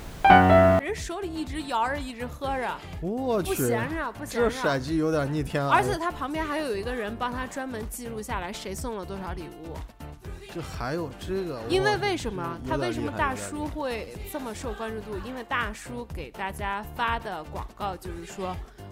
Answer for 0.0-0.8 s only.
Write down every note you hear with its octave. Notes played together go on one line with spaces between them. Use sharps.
G5
F#2 F#5
E5